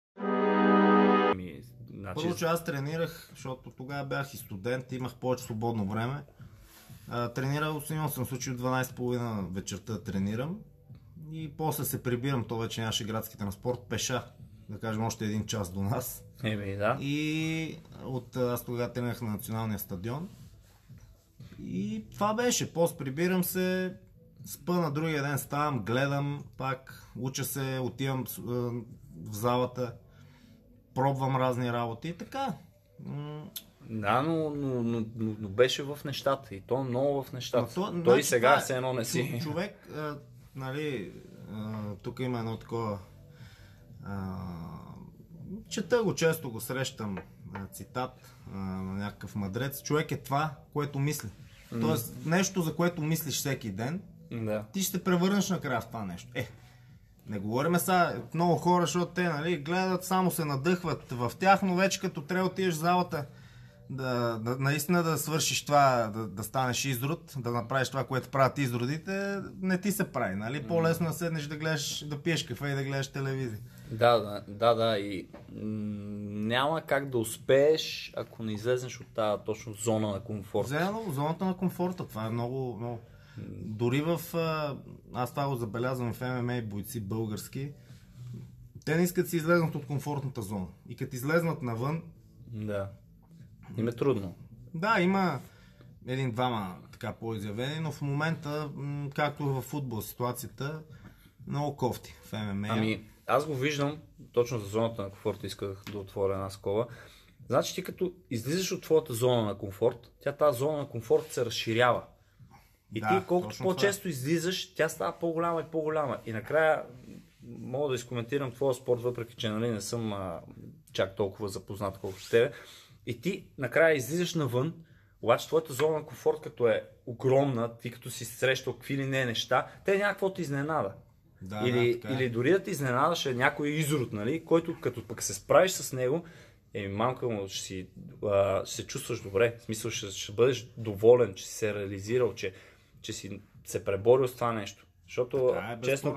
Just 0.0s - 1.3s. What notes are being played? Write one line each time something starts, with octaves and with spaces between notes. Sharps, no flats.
G3 B3 D#4 G#4